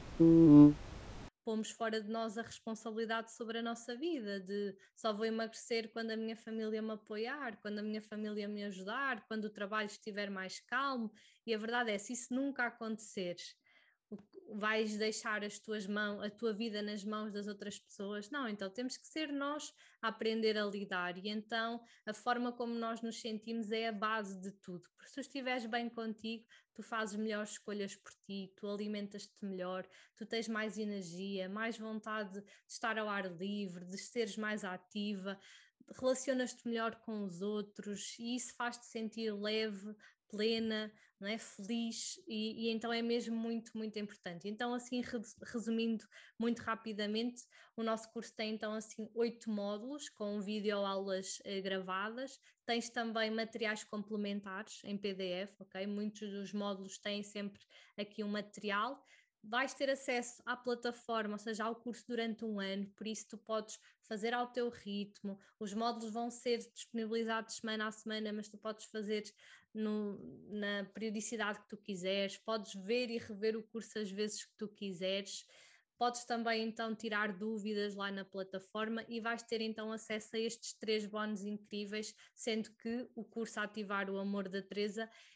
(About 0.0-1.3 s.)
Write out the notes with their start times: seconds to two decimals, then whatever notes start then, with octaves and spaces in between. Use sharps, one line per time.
0.20 E3
0.47 D3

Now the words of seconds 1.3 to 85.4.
pomos fora de nós a responsabilidade sobre a nossa vida, de só vou emagrecer quando a minha família me apoiar, quando a minha família me ajudar, quando o trabalho estiver mais calmo, e a verdade é, se isso nunca acontecer, vais deixar as tuas mãos, a tua vida nas mãos das outras pessoas. Não, então temos que ser nós a aprender a lidar. E então a forma como nós nos sentimos é a base de tudo. Porque se estiveres bem contigo, tu fazes melhores escolhas por ti, tu alimentas-te melhor, tu tens mais energia, mais vontade de estar ao ar livre, de seres mais ativa, relacionas-te melhor com os outros e isso faz-te sentir leve, plena, não é? feliz, e, e, então é mesmo muito, muito importante. Então, assim, resumindo muito rapidamente, o nosso curso tem então assim oito módulos com videoaulas eh, gravadas, tens também materiais complementares em PDF, ok? Muitos dos módulos têm sempre aqui um material, vais ter acesso à plataforma, ou seja, ao curso durante um ano, por isso tu podes fazer ao teu ritmo, os módulos vão ser disponibilizados semana a semana, mas tu podes fazer no, na periodicidade que tu quiseres, podes ver e rever o curso às vezes que tu quiseres. Podes também então tirar dúvidas lá na plataforma e vais ter então acesso a estes três bónus incríveis, sendo que o curso Ativar o Amor da Teresa